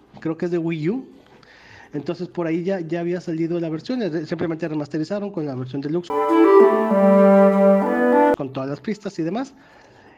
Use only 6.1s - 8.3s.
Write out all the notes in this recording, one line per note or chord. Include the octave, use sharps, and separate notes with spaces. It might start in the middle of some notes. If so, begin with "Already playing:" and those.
Already playing: D4 A4 G5 B5
E4
G4
A3 A4 G5 B5
G3
G3
B3 D4 E4 B4 D5
D4